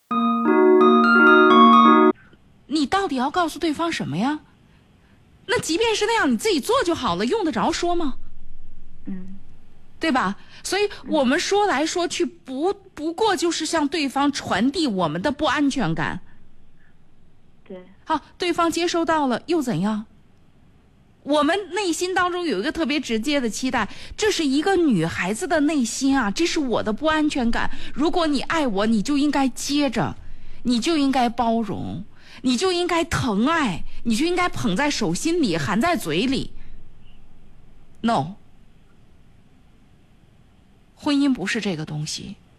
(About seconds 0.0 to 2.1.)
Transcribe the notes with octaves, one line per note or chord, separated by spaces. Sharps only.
A#3 D#6
D#4 F#4
A#3 D#6
F6
D#4 F#4
D#6
A#3 C#6
D#6
D#4 F#4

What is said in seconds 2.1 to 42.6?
你到底要告诉对方什么呀？那即便是那样，你自己做就好了，用得着说吗？嗯，对吧？所以我们说来说去，不不过就是向对方传递我们的不安全感。对，好，对方接收到了又怎样？我们内心当中有一个特别直接的期待，这是一个女孩子的内心啊，这是我的不安全感。如果你爱我，你就应该接着，你就应该包容，你就应该疼爱，你就应该捧在手心里，含在嘴里。No，婚姻不是这个东西，